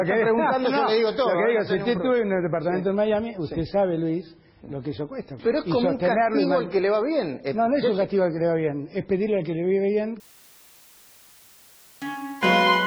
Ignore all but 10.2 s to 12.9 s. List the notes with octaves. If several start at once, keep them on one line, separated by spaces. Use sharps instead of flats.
C#4
F#3 G#3 B3 F#4 B4 F5 C6